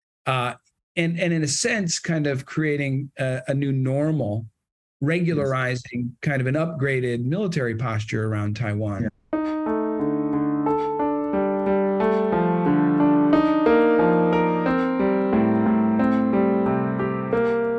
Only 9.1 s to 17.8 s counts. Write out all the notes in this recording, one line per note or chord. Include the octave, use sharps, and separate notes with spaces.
D#4
A3
D3
D3
A4
D4
G3
G3
A3
F3
D3
D4
D#4
A#3
F3
A#4
C4
G3
A2
A2
C4
G3
C3
G4
A#3